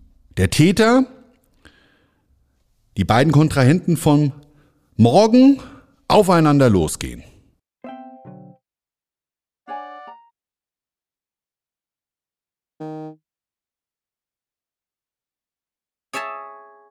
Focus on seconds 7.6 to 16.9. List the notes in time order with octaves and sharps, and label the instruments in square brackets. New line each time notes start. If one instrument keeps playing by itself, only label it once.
[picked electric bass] B3 C4 [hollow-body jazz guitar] C5 E5 G5
[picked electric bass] B2 D3 F#3
[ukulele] D4 C#5 G#5 [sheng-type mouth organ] D5 F#5
[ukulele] A#5
[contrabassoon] D#3
[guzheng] G#4 C#5 E5 G#5 A5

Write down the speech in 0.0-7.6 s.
der Täter die beiden Kontrahenten vom Morgen aufeinander losgehen.